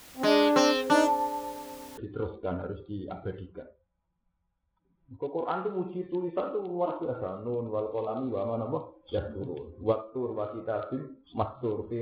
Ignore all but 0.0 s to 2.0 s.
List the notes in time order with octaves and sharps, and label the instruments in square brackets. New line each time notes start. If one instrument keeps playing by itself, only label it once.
[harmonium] C4
[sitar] G#3 [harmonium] D4
[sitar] C4
[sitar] D4 [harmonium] D#4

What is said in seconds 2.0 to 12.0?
diteruskan, harus diabadikan. Kok Quran itu muji tulisan itu luar biasa. Nun wal kolami wa mana boh ya turun. Waktu wa kitabim mastur fi